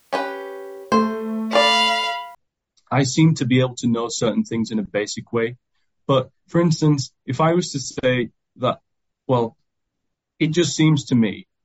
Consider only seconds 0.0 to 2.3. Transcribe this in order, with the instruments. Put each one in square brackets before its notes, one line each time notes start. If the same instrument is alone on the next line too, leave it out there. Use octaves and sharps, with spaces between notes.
[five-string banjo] C#4 G4 B4
[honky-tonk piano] A3 [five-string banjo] C5
[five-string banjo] A4 D5 [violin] F5 B5